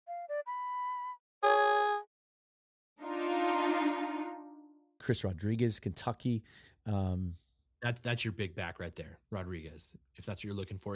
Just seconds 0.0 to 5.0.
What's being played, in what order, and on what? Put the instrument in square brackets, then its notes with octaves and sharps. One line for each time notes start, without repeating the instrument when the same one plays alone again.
[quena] F5
D5
B5
[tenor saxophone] G#4 [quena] C#5
[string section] D4 D#4 F4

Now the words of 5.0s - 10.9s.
Chris Rodriguez, Kentucky. Um, that's that's your big back right there, Rodriguez, if that's what you're looking for.